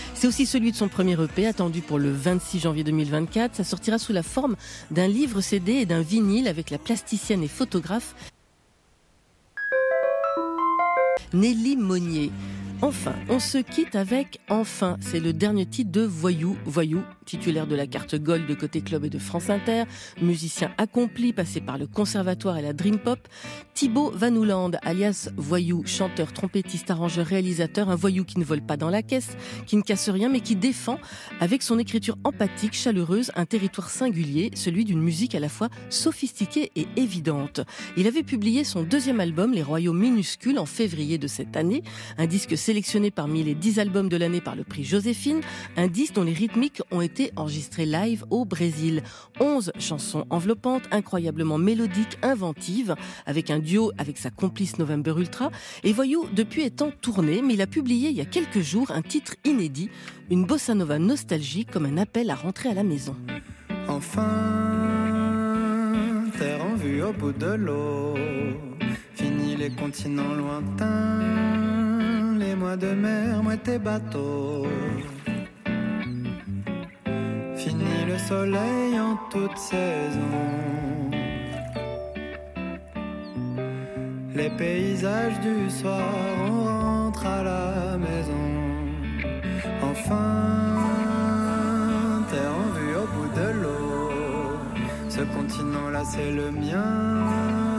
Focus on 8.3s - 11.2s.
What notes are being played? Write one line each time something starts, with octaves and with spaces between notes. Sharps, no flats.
G#6
C5
E5
C#5
E6
E4
C6
F5
C5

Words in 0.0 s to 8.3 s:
C'est aussi celui de son premier EP, attendu pour le 26 janvier 2024. Ça sortira sous la forme d'un livre CD et d'un vinyle avec la plasticienne et photographe